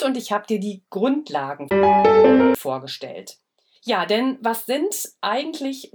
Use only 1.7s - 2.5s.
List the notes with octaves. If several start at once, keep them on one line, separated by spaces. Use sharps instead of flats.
G3
G#5
A4
C4
A#4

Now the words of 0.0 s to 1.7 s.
und ich habe dir die Grundlagen